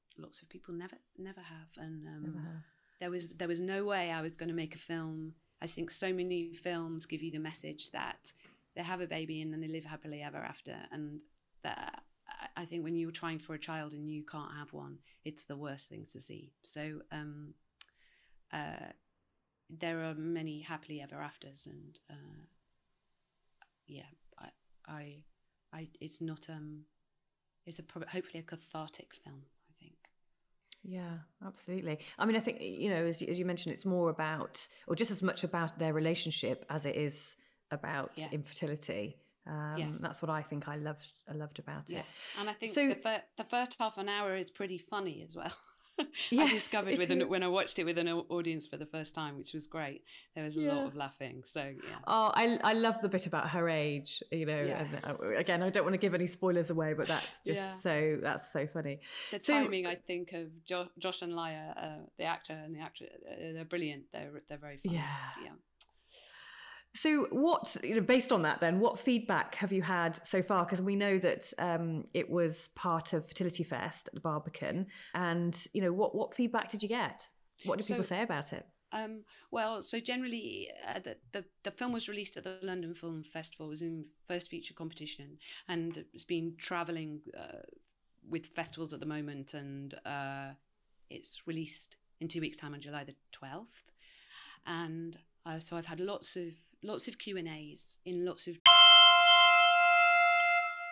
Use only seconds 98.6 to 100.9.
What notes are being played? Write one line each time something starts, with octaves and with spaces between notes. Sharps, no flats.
F5 C6 E6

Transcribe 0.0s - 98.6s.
lots of people never never have and um, never have. there was there was no way I was going to make a film. I think so many films give you the message that they have a baby and then they live happily ever after and that I think when you're trying for a child and you can't have one, it's the worst thing to see. So um, uh, there are many happily ever afters, and uh, yeah, I, I, it's not um, it's a probably hopefully a cathartic film. I think. Yeah, absolutely. I mean, I think you know, as you, as you mentioned, it's more about, or just as much about their relationship as it is about yeah. infertility. Um, yes. That's what I think I loved. I loved about yeah. it. And I think so, the, fir- the first half an hour is pretty funny as well. yes, I discovered with an, when I watched it with an audience for the first time, which was great. There was a yeah. lot of laughing. So yeah. Oh, I I love the bit about her age. You know, yeah. and, uh, again, I don't want to give any spoilers away, but that's just yeah. so that's so funny. The so, timing, I think, of jo- Josh and Laia, uh, the actor and the actress, uh, they're brilliant. They're they're very funny. Yeah, yeah. So, what, you know, based on that, then, what feedback have you had so far? Because we know that um, it was part of Fertility Fest at the Barbican, and you know, what what feedback did you get? What did so, people say about it? Um, well, so generally, uh, the, the, the film was released at the London Film Festival. It was in first feature competition, and it's been travelling uh, with festivals at the moment, and uh, it's released in two weeks' time on July the twelfth, and uh, so I've had lots of lots of Q and A's in lots of